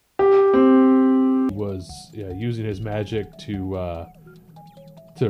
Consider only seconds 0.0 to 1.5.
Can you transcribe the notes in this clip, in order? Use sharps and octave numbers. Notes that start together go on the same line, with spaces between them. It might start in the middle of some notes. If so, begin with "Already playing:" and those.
G4
C4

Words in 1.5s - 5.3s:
was yeah, using his magic to uh, to